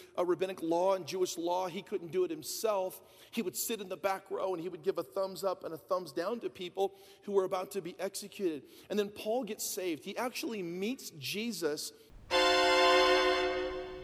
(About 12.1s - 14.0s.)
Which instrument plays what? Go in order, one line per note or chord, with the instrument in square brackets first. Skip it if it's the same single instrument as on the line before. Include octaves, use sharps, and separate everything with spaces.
[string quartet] D#4 F#4 C5 [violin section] F5 A5 C6